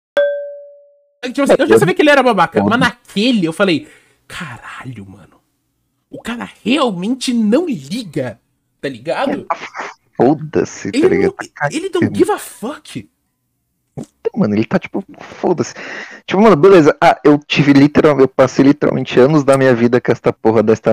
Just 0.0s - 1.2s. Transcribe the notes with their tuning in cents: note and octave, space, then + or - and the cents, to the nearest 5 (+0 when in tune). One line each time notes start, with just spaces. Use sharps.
D5 -40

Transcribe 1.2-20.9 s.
Tipo assim, eu já sabia que ele era babaca, mas naquele eu falei, caralho, mano. O cara realmente não liga, tá ligado? Foda-se, tá ligado? Ele não give a fuck. Mano, ele tá tipo, foda-se. Tipo, mano, beleza. Ah, eu tive literalmente, eu passei literalmente anos da minha vida com esta porra desta